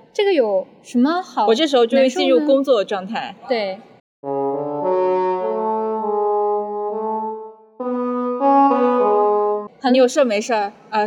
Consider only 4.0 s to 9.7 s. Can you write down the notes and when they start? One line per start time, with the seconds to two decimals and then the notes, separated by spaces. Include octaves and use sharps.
4.23 C#3
4.53 D3
4.83 F#3
5.42 A3
6.02 G#3
6.62 G#3
6.91 A3
7.81 B3
8.40 C#4
8.71 B3
9.00 G#3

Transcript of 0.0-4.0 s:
这个有什么好？我这时候就会进入工作的状态，对。